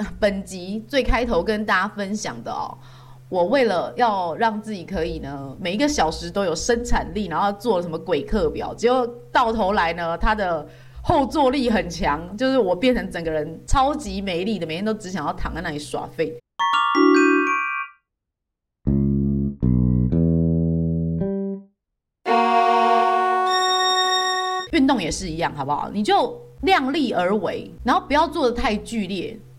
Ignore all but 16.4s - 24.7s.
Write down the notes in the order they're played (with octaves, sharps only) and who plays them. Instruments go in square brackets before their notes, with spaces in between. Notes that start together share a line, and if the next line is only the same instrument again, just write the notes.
[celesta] A#5 A6 B6 [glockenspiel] C#6
[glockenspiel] D6 F6 F7
[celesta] D4 E4 F#4 [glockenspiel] B6
[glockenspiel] G6 D#7
[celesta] C#6 [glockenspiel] D7
[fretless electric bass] C#2
B1
E2
G3
[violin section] A#3 [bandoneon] F#4
[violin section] A#6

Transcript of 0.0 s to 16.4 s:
本集最开头跟大家分享的哦。我为了要让自己可以呢，每一个小时都有生产力，然后做了什么鬼课表，结果到头来呢，它的后坐力很强，就是我变成整个人超级没力的，每天都只想要躺在那里耍废。